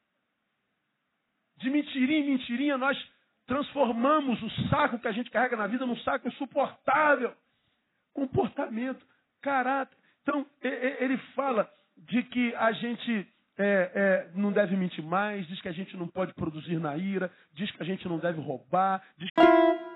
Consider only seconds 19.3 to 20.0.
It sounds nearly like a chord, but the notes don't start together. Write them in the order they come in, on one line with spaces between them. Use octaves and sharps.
E4 F5 F4